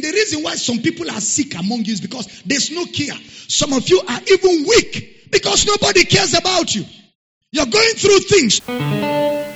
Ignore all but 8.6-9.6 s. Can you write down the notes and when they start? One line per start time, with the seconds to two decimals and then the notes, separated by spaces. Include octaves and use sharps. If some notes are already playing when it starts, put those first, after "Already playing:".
8.68 B3
8.80 D3
8.91 G#3
9.02 D4